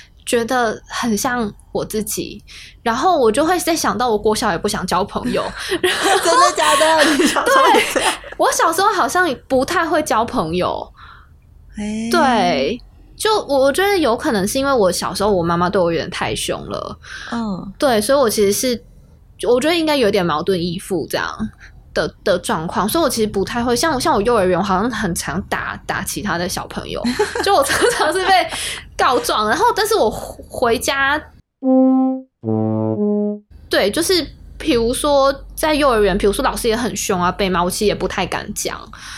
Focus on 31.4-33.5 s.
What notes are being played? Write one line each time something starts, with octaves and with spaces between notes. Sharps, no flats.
C4
A2
G#3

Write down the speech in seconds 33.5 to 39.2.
对，就是比如说在幼儿园，比如说老师也很凶啊，被骂，我其实也不太敢讲，